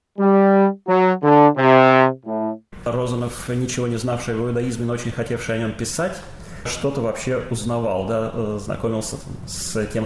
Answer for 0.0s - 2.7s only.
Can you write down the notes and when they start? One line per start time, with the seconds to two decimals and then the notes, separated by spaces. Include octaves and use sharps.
0.19 G3
0.88 F#3
1.23 D3
1.57 C3
2.26 A2